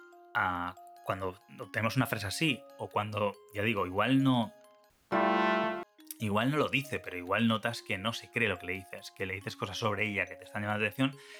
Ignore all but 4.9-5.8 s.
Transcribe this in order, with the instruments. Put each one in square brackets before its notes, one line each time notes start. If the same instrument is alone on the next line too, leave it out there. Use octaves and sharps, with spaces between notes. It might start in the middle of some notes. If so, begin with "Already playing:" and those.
[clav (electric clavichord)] G3 E4 G4 [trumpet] A3 [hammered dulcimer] F4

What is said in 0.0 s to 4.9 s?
a cuando tenemos una frase así, o cuando, ya digo, igual no,